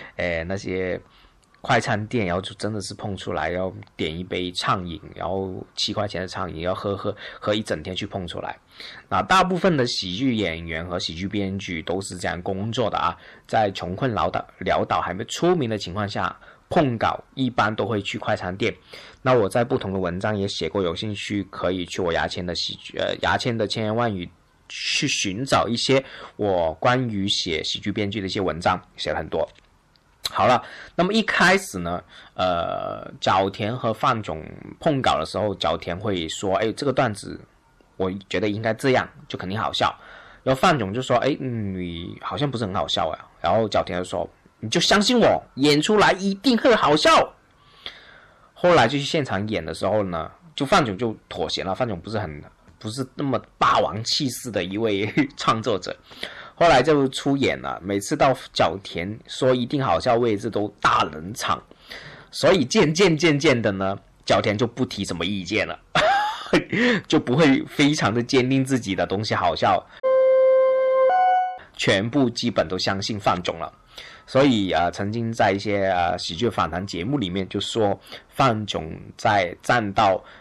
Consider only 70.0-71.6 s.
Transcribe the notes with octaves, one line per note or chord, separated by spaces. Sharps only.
C5
F#5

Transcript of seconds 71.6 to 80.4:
全部基本都相信范总了。所以啊，曾经在一些啊喜剧访谈节目里面就说，范总在占到